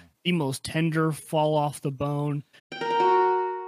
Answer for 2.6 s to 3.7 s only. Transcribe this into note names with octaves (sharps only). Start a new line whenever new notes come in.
G5
A#4
G5
F#4